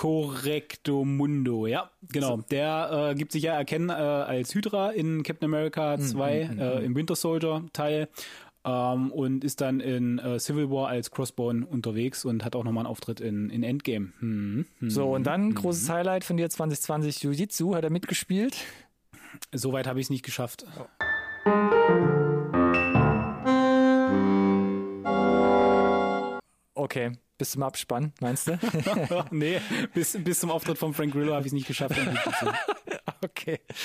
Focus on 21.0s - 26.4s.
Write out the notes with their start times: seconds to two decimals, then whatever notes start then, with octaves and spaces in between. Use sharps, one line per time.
21.01 A6
21.46 G#3
21.71 A#4
21.88 F3
22.02 D3
22.53 F2
22.74 E7
22.95 D2
23.45 C4
24.09 G2
25.05 E2 G3 B3 C#4 F5